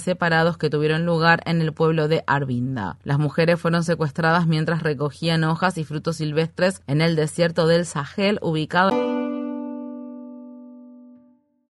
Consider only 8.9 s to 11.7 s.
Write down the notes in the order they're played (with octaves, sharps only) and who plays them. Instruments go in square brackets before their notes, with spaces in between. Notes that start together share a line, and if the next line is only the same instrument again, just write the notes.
[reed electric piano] B3 [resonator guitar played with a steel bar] D4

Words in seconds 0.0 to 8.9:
separados que tuvieron lugar en el pueblo de Arbinda. Las mujeres fueron secuestradas mientras recogían hojas y frutos silvestres en el desierto del Sahel ubicado